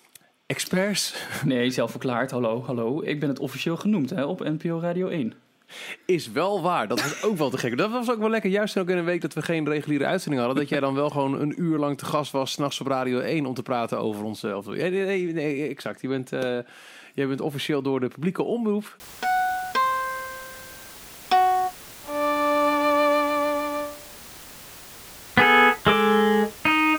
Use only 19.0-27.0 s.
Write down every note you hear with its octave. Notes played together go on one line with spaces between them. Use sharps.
F#5
C5
F#4
D4 D5
B3 G#4 A4
G#3 A4 D6
D#4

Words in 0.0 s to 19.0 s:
experts. Nee, zelfverklaard. Hallo, hallo. Ik ben het officieel genoemd hè, op NPO Radio 1. Is wel waar. Dat was ook wel te gek. Dat was ook wel lekker. Juist ook in een week dat we geen reguliere uitzending hadden. Dat jij dan wel gewoon een uur lang te gast was. S'nachts op Radio 1 om te praten over onszelf. Nee, nee, nee, exact. Je bent, uh, jij bent officieel door de publieke omroep.